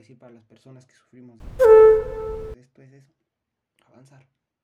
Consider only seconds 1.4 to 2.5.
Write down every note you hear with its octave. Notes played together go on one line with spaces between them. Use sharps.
C5
A4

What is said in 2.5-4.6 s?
de esto es eso. Avanzar.